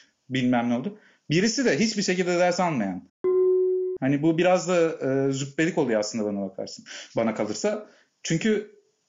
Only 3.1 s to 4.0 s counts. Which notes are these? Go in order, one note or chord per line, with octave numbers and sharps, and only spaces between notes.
F#4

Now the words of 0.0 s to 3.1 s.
Bilmem ne oldu. Birisi de hiçbir şekilde ders almayan.